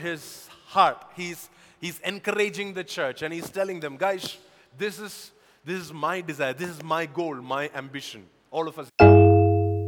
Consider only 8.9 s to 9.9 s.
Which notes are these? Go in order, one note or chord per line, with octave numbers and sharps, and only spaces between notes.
G2 E4 G#4 F5 E7